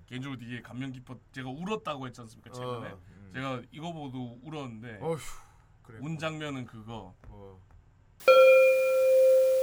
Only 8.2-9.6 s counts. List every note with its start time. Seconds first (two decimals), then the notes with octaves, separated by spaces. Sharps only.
8.28 C5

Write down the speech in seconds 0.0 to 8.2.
개인적으로 이게 감명 깊어 제가 울었다고 했지 않습니까 최근에 어, 음. 제가 이거 보고 울었는데 어휴. 운 장면은 그거 어,